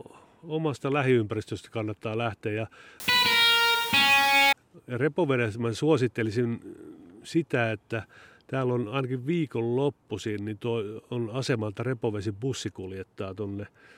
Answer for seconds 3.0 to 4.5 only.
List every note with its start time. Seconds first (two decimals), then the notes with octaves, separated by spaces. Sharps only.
3.09 B4
3.26 A#4
3.94 C#4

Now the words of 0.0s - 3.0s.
omasta lähiympäristöstä kannattaa lähteä ja